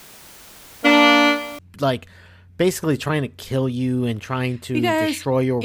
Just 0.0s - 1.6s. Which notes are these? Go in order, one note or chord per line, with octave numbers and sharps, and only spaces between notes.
A#3 D4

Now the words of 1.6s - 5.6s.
like basically trying to kill you and trying to Because destroy your world.